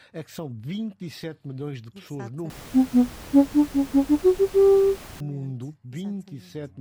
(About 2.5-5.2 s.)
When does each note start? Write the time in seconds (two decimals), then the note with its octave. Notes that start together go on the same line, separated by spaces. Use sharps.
2.74 C4
2.93 B3
3.33 C#4
3.54 D4
3.74 C#4
3.94 C#4
4.09 D4
4.24 F#4
4.39 G4
4.54 G4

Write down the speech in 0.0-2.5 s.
É que são 27 milhões de pessoas Exatamente.